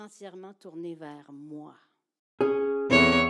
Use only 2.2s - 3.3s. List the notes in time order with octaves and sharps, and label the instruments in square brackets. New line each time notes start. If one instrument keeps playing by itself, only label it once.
[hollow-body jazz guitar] C#4 G#4
[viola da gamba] E2 C#5 [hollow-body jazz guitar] C4 E4 A4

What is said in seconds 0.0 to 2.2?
entièrement tourné vers moi,